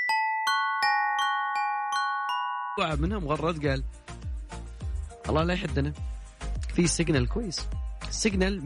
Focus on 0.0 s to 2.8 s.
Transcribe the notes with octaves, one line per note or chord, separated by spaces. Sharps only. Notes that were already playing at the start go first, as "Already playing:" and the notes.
Already playing: B6
A5
C#6 F#6
G#5 A#6
C#6 F#6
G#5
C#6 F#6
B5